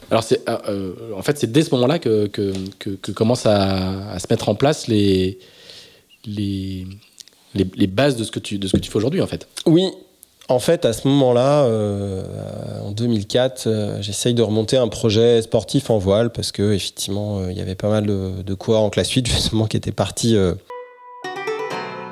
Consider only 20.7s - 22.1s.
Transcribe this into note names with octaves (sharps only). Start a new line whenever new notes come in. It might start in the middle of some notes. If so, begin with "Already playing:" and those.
Already playing: B4
F#4
G4
A4
B4
B2 F#3 A3 C5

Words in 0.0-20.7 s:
Alors, c'est, en fait, c'est dès ce moment-là que, que, que, que commencent à, à se mettre en place les, les, les, les bases de ce que tu, de ce que tu fais aujourd'hui, en fait. Oui, en fait, à ce moment-là, euh, en 2004, euh, j'essaye de remonter un projet sportif en voile parce que effectivement, euh, il y avait pas mal de, de coureurs en classe 8 justement qui étaient partis